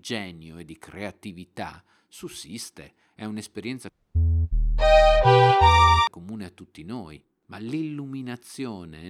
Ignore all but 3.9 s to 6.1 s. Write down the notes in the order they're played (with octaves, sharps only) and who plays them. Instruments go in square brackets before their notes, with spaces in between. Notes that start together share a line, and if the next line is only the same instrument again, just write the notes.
[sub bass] E2
D#1
[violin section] D#5 G5
[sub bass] B2 [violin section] G4 B4 G5
[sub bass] E2 [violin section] A#5 D6